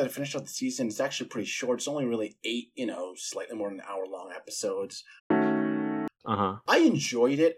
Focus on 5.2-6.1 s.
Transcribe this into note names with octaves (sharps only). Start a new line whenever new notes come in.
D#3 A3 C#4 F#4